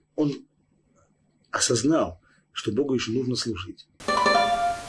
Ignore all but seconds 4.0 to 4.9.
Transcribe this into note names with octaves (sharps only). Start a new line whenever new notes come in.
D5
B5
D5
F5